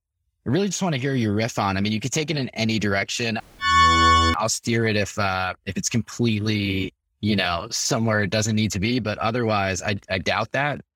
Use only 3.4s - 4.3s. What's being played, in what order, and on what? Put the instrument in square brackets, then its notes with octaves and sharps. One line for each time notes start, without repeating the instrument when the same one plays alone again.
[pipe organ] E2 C#6 F#6 A6